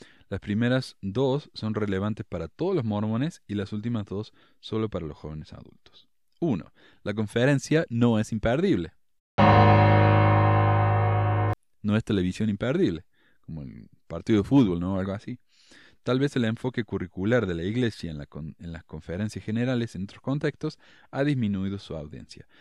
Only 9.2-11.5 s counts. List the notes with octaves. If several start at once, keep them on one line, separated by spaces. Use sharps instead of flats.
G#1 D#2 G#2